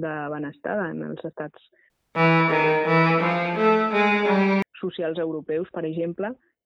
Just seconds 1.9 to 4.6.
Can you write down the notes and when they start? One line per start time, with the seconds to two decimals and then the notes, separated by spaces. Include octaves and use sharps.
2.16 E3
2.51 D#3
2.86 E3
3.21 F3
3.56 A3
3.91 G#3
4.26 G3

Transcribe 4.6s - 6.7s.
socials europeus, per exemple,